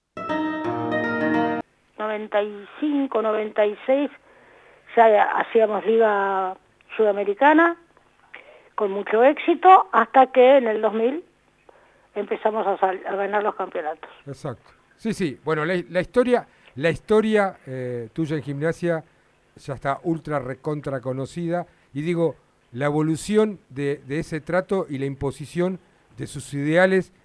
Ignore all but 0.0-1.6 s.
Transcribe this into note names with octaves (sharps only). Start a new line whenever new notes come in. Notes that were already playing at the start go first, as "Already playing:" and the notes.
E5
D#4
A#2
D#5
A#4
D#3
A#3